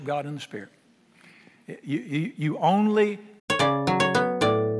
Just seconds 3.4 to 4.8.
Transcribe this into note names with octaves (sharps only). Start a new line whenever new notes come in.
C#5
C#3 D5
F#3
C#5
B3
A2 D5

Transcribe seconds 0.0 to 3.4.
God in the Spirit. You, you, you only,